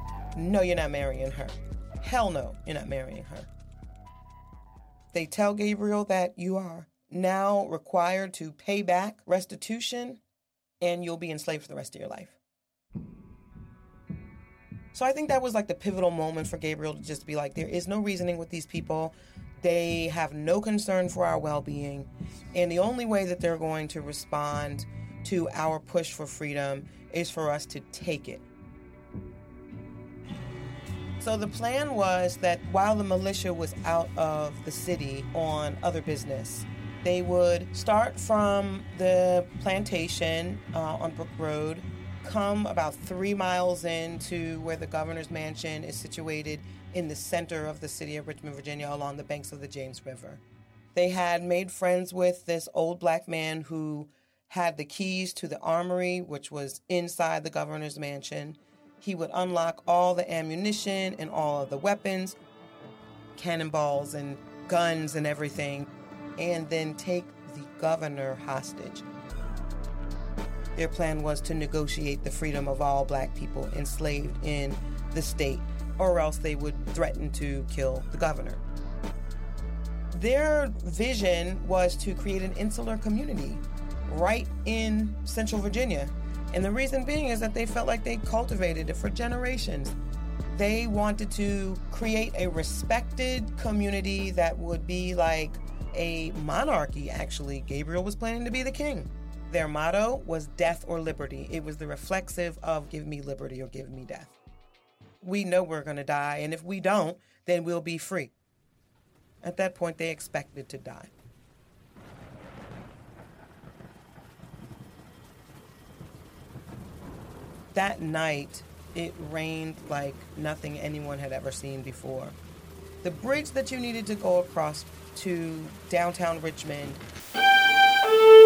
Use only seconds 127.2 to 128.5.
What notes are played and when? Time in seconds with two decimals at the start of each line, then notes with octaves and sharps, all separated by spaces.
127.39 G5
128.08 A4